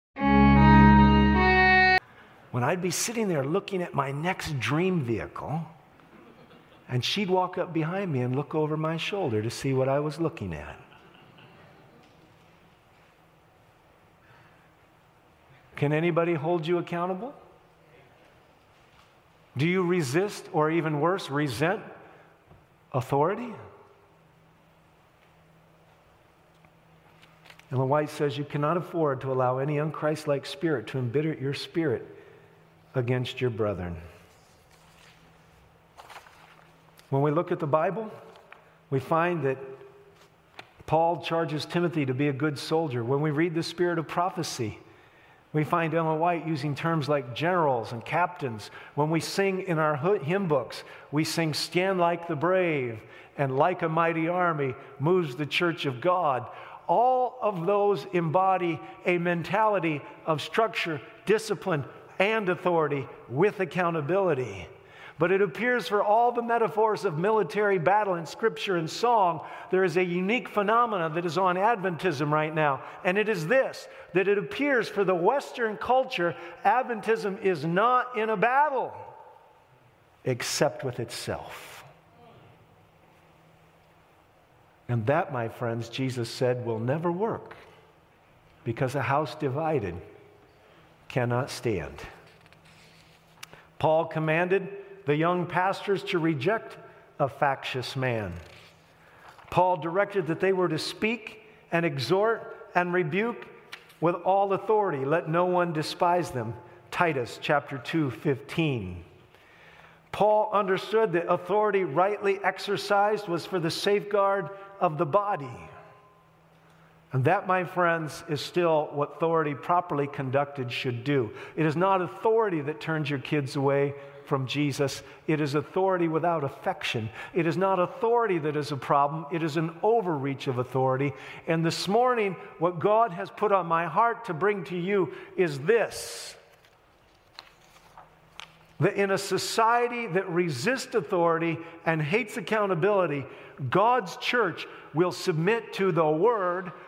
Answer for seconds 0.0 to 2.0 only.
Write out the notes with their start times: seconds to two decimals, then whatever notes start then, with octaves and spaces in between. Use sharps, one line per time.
0.18 C#2 C#3 G#3 C#4
0.58 D#4
0.97 D#4
1.37 F#4